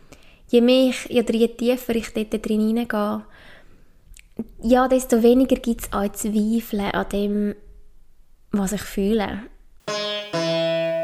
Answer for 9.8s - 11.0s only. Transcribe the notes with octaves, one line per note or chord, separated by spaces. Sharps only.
G#3
E3